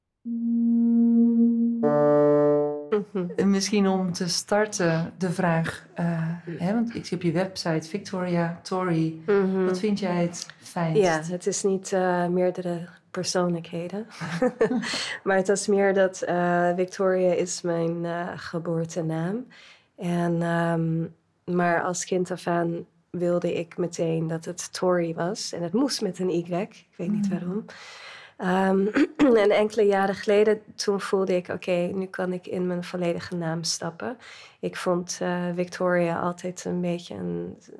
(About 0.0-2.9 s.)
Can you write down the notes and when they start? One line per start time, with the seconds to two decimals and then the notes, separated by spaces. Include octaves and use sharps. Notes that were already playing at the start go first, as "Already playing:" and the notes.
0.26 A#3
1.83 D3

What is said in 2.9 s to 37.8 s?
Misschien om te starten de vraag, uh, hè, want ik zie op je website Victoria, Tori, mhm. wat vind jij het fijnst? Ja, het is niet uh, meerdere persoonlijkheden, maar het was meer dat uh, Victoria is mijn geboortenaam. En, um, maar als kind af aan wilde ik meteen dat het Tori was. En het moest met een Y, ik weet niet mhm. waarom. Um, en enkele jaren geleden, toen voelde ik, oké, nu kan ik in mijn volledige naam stappen. Ik vond uh, Victoria altijd een beetje een,